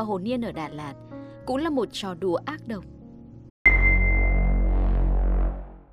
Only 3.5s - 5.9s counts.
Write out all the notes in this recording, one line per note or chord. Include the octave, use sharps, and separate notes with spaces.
F#1 C7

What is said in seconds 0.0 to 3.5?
hồn nhiên ở Đà Lạt cũng là một trò đùa ác độc.